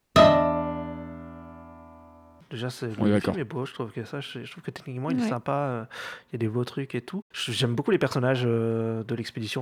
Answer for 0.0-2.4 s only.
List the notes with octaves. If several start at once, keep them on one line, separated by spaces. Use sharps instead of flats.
E2 D4 D#5 E5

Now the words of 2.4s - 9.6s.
Déjà c'est est le film est beau. Je trouve que ça, je, je trouve que techniquement il est Ouais. sympa. euh, Il y a des beaux trucs et tout. J'aime beaucoup les personnages euh, de l'expédition.